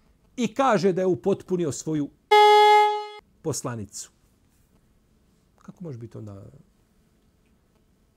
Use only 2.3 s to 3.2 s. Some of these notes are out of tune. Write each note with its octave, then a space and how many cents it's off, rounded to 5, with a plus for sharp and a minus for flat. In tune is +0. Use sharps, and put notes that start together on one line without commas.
G#4 +20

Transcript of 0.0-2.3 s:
i kaže da je upotpunio svoju